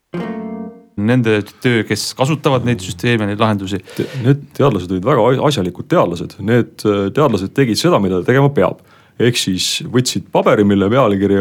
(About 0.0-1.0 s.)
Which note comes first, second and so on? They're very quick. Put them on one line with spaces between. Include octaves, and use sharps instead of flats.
F3 F#2 A#3 A3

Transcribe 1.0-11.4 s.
on nende töö, kes kasutavad neid süsteeme, neid lahendusi. Need teadlased olid väga asjalikud teadlased, need äh, teadlased tegid seda, mida tegema peab. ehk siis võtsid paberi, mille pealkiri